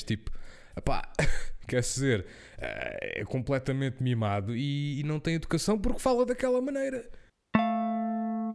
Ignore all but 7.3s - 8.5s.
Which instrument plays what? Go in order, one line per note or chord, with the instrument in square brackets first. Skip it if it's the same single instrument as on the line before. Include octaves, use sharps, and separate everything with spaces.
[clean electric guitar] A3 F5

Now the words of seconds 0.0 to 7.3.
Tipo, pá, quer dizer, eh, é completamente mimado e, e não tem educação porque fala daquela maneira.